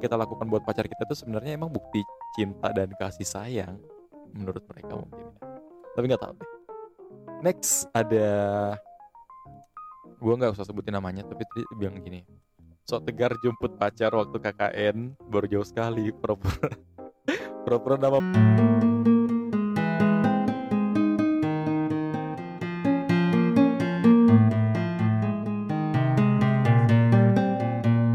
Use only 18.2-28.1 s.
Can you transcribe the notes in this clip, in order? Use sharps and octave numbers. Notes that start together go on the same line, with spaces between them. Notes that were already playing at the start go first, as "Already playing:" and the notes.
Already playing: F#3
A2
A#3
A#3
A#3
A#3
G#3
E3
G#3
C4
C4
G#3
D#4
D#4
D#3
D#4
D#3
C4
F3
F3
C#4
F3
A#3
C#4
F3
A#3
A2
A2
F3
A2
G#3
G#3
D#3
C3
G#3
C3
A#2
A#2
G3
C4
A#2
A#2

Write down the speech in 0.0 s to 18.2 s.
kita lakukan buat pacar kita itu sebenarnya emang bukti cinta dan kasih sayang menurut mereka mungkin. Tapi nggak tahu deh. Next ada gue nggak usah sebutin namanya tapi bilang gini sok tegar jemput pacar waktu KKN baru jauh sekali pura-pura. Pura-pura nama